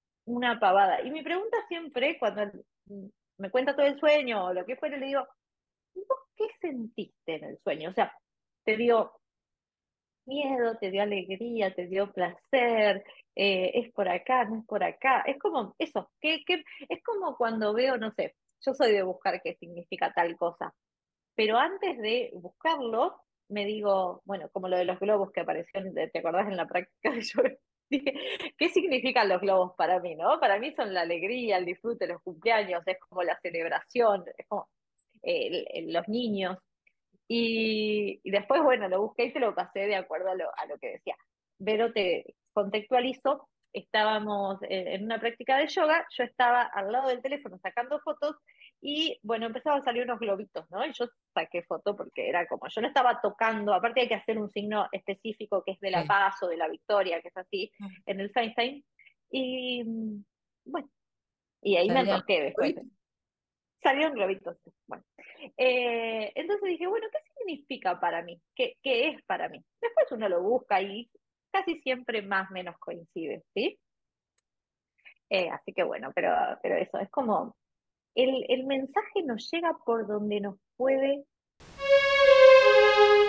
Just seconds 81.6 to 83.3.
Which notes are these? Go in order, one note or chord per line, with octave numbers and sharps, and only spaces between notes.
C#5
C5
G#4